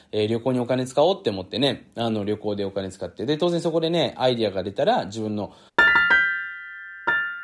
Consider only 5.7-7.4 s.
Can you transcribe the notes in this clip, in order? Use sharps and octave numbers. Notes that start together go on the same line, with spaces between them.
F6 A6
B6
F6 A6
G6 B6
F6 A6